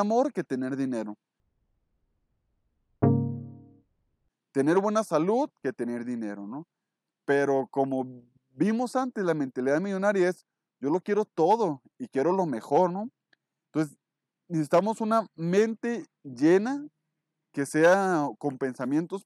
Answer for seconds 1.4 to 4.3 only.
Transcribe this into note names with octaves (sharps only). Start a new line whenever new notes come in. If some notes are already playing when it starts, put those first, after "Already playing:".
G#2 C#3 A#3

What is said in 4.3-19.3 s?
tener buena salud que tener dinero, ¿no? Pero como vimos antes, la mentalidad millonaria es, yo lo quiero todo y quiero lo mejor, ¿no? Entonces, necesitamos una mente llena que sea con pensamientos